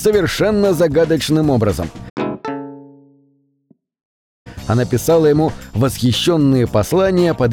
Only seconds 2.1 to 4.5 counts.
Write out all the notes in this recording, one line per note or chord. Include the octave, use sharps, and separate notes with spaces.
D2 B2 G#3 E4
C#3 A4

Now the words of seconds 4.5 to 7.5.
Она писала ему восхищенные послания под